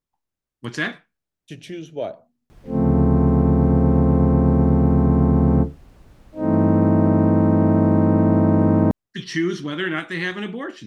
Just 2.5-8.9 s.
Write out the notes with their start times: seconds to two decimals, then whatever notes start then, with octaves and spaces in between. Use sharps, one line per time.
2.66 D2 C#3 F3 A3 C4
6.35 G2 E3 A3 C4 D#4